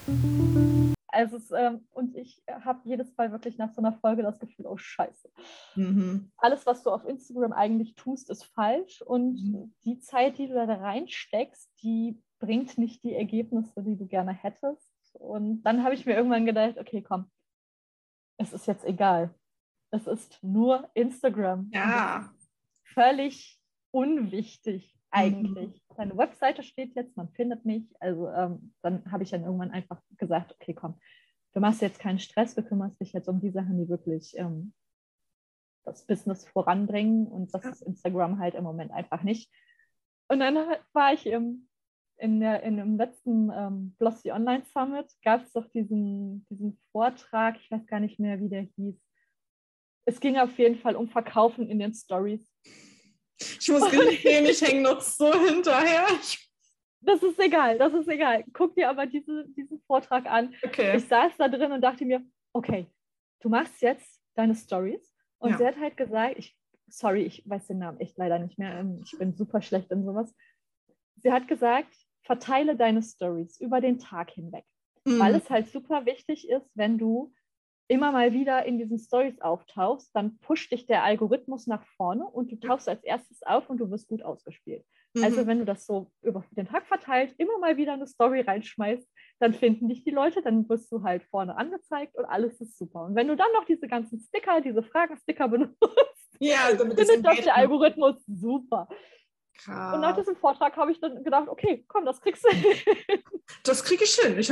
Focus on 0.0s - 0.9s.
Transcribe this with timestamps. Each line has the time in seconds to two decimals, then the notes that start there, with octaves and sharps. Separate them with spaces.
0.08 E2 B2 C#4
0.24 D4
0.40 E2 B2 E4
0.56 D4
0.74 B2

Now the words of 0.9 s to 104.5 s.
Also es, ähm, und ich habe jedes Mal wirklich nach so einer Folge das Gefühl, oh Scheiße. Mhm. Alles, was du auf Instagram eigentlich tust, ist falsch. Und mhm. die Zeit, die du da reinsteckst, die bringt nicht die Ergebnisse, die du gerne hättest. Und dann habe ich mir irgendwann gedacht, okay, komm, es ist jetzt egal. Es ist nur Instagram. Ja. Völlig unwichtig eigentlich. Mhm. Deine Webseite steht jetzt, man findet mich. Also ähm, dann habe ich dann irgendwann einfach gesagt, okay, komm, du machst jetzt keinen Stress, du kümmerst dich jetzt um die Sachen, die wirklich ähm, das Business voranbringen und das ist Instagram halt im Moment einfach nicht. Und dann war ich im, in, der, in dem letzten ähm, Blossy Online Summit, gab es doch diesen, diesen Vortrag, ich weiß gar nicht mehr, wie der hieß. Es ging auf jeden Fall um Verkaufen in den Stories. Ich muss gestehen, ich hänge noch so hinterher. Das ist egal, das ist egal. Guck dir aber diese, diesen Vortrag an. Okay. Ich saß da drin und dachte mir, okay, du machst jetzt deine Stories. Und ja. sie hat halt gesagt, ich, sorry, ich weiß den Namen echt leider nicht mehr. Ähm, ich bin super schlecht in sowas. Sie hat gesagt, verteile deine Stories über den Tag hinweg. Mhm. Weil es halt super wichtig ist, wenn du immer mal wieder in diesen Stories auftauchst, dann pusht dich der Algorithmus nach vorne und du tauchst als erstes auf und du wirst gut ausgespielt. Mhm. Also wenn du das so über den Tag verteilt immer mal wieder eine Story reinschmeißt, dann finden dich die Leute, dann wirst du halt vorne angezeigt und alles ist super. Und wenn du dann noch diese ganzen Sticker, diese Fragensticker benutzt, ja, findet das der Algorithmus super. Krass. Und nach diesem Vortrag habe ich dann gedacht, okay, komm, das kriegst du hin. Das kriege ich hin. Ich